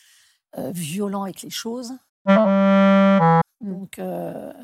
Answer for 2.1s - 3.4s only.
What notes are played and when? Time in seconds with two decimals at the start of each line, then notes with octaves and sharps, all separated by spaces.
2.28 G3
2.37 A3
2.45 G3
3.20 E3